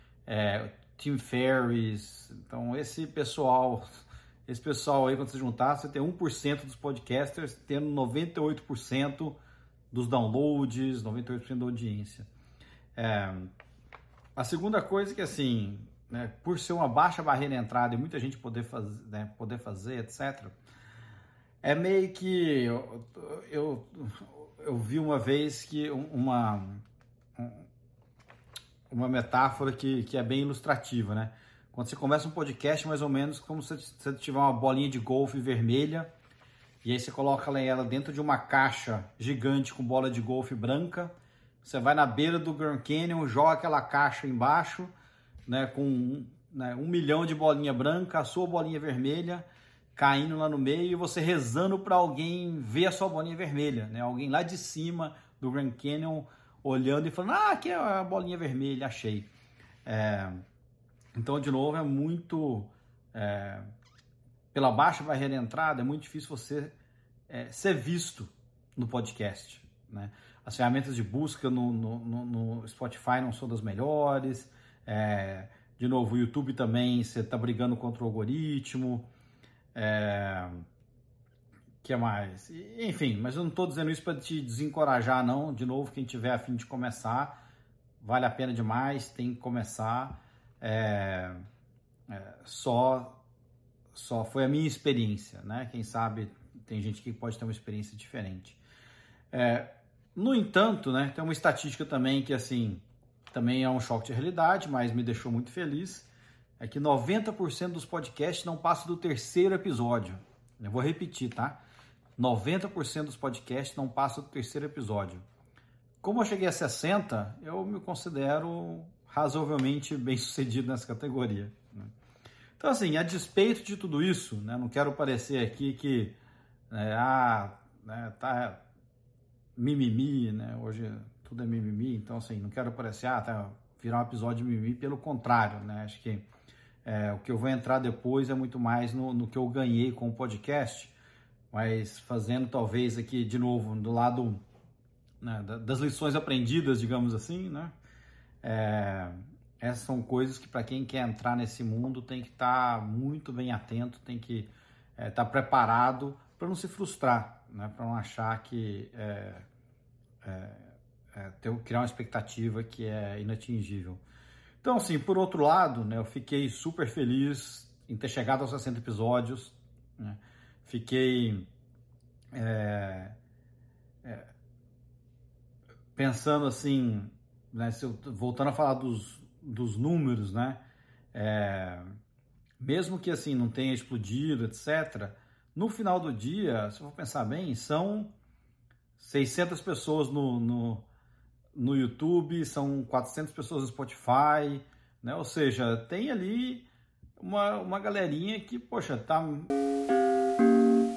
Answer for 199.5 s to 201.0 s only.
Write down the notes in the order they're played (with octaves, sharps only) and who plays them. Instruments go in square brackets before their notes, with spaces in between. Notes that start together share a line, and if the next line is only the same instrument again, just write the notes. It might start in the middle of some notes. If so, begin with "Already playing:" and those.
Already playing: [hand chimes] C#4 G#4 F5
C4 G4 F5
A#3 C#4 G4